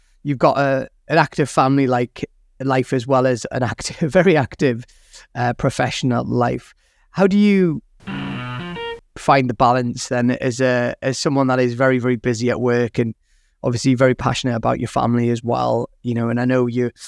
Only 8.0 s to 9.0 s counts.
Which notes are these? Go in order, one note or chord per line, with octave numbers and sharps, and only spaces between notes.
C#3 G3
B2
F3
A#4